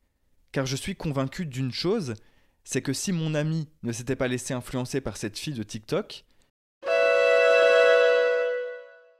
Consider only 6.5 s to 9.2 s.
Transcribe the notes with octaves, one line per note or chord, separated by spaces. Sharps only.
B4 C#5 E5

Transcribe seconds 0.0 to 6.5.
Car je suis convaincu d'une chose, c'est que si mon ami ne s'était pas laissé influencer par cette fille de TikTok,